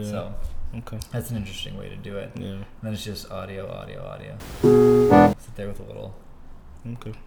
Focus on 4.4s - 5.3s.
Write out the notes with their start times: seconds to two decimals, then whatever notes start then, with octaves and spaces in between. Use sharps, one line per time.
4.63 B2 G#4
5.10 E1 B3 D4